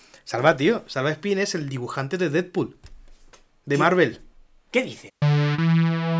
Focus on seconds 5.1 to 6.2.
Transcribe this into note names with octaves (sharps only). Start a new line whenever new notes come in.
D3
E3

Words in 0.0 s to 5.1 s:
Salva, tío. Salva Spin es el dibujante de Deadpool. De ¿Qué? Marvel. ¿Qué dices?